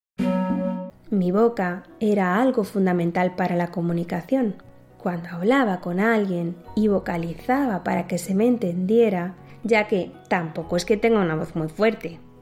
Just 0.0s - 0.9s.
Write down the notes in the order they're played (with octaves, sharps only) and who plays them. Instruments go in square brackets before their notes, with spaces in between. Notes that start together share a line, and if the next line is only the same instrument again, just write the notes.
[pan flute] F#3 [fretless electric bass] G3 B3
[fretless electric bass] A#3 C#4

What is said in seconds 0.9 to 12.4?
Mi boca era algo fundamental para la comunicación. Cuando hablaba con alguien y vocalizaba para que se me entendiera, ya que tampoco es que tenga una voz muy fuerte.